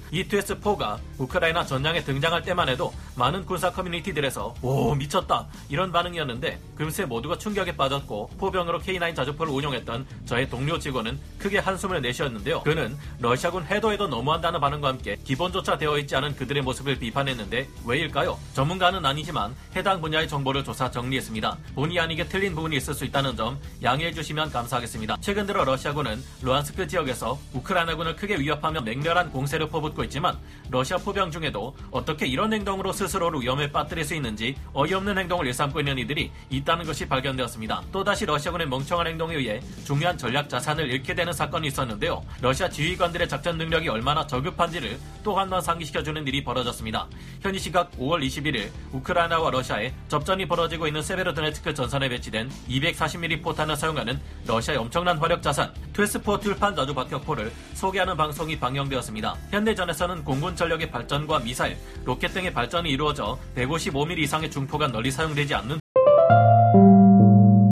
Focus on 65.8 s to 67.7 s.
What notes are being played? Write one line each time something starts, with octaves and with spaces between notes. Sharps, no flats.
C5
D5
E5
A2 F5
G3
A2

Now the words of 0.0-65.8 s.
이 2S4가 우크라이나 전장에 등장할 때만 해도 많은 군사 커뮤니티들에서 오 미쳤다 이런 반응이었는데 금세 모두가 충격에 빠졌고 포병으로 K9 자주포를 운용했던 저의 동료 직원은 크게 한숨을 내쉬었는데요. 그는 러시아군 해도 해도 너무한다는 반응과 함께 기본조차 되어 있지 않은 그들의 모습을 비판했는데 왜일까요? 전문가는 아니지만 해당 분야의 정보를 조사 정리했습니다. 본의 아니게 틀린 부분이 있을 수 있다는 점 양해해 주시면 감사하겠습니다. 최근 들어 러시아군은 루안스크 지역에서 우크라이나군을 크게 위협하며 맹렬한 공세를 퍼붓고 있지만 러시아 포병 중에도 어떻게 이런 행동으로 스스로를 위험에 빠뜨릴 수 있는지 어이없는 행동을 일삼고 있는 이들이 있다는 것이 발견되었습니다. 또다시 러시아군의 멍청한 행동에 의해 중요한 전략 자산을 잃게 되는 사건이 있었는데요. 러시아 지휘관들의 작전 능력이 얼마나 저급한지를 또 한 번 상기시켜주는 일이 벌어졌습니다. 현지 시각 5월 21일 우크라이나와 러시아의 접전이 벌어지고 있는 세베르도네츠크 전선에 배치된 240mm 포탄을 사용하는 러시아의 엄청난 화력 자산 2S4 튤판 박격포를 소개하는 방송이 방영되었습니다. 현대전에서는 공군 전력의 발전과 미사일, 로켓 등의 발전이 이루어져 155mm 이상의 중포가 널리 사용되지 않는